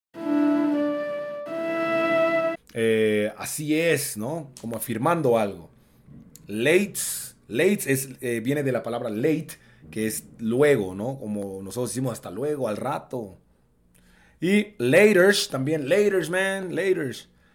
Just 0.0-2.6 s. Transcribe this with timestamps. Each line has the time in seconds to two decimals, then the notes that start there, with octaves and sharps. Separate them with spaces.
0.19 D4 E4
0.76 D5
1.51 E4 E5